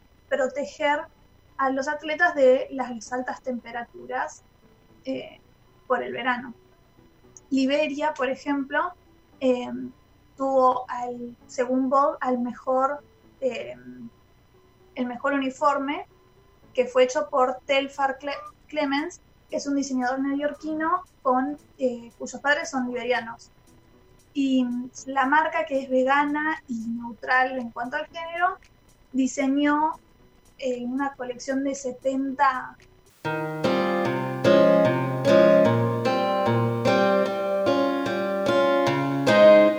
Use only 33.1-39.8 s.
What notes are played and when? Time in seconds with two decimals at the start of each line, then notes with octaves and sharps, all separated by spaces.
33.25 D#3
33.64 G3 C4 F4 G#4
34.05 C3
34.44 F3 G#3 C#4
34.85 C3
35.25 F3 G#3 C#4
35.65 A#2
36.05 G3 C4
36.46 A#2
36.85 G3 C4
37.26 G3
37.66 C#4 F4
38.06 G3
38.46 C#4 F4
38.87 C#3
39.27 G#3 D#4 G#4 C5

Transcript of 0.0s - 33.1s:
proteger a los atletas de las altas temperaturas eh, por el verano. Liberia, por ejemplo, eh, tuvo al, según Bob, al mejor, eh, el mejor uniforme que fue hecho por Telfar Cle- Clemens, que es un diseñador neoyorquino con, eh, cuyos padres son liberianos. Y la marca, que es vegana y neutral en cuanto al género, diseñó eh, una colección de 70